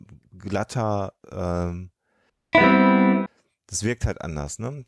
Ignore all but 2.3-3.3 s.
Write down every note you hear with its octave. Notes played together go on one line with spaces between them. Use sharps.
G3 B3 C4 E4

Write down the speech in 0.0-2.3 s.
glatter, ähm,